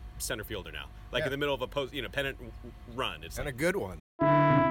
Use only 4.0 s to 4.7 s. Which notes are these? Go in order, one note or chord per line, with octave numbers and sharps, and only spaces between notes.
D3 E4
C3